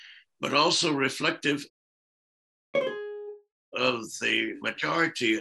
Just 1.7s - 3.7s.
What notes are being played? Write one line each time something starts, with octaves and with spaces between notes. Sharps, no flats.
C#5
C5
G#4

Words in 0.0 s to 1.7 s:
but also reflective